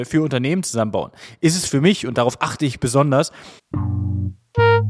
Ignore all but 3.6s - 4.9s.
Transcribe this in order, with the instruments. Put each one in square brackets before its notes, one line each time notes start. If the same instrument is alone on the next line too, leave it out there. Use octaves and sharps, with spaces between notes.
[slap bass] F#2 A#2 D4
[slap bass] G#2 [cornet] A#4